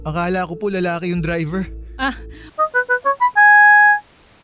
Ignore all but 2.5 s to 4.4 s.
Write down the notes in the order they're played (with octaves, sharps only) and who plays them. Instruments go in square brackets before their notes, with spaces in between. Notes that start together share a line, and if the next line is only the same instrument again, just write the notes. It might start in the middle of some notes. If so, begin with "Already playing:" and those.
[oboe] D#5
B4
B4
C#5
B5
G#5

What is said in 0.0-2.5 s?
Akala ko po lalaki yung driver. Ah,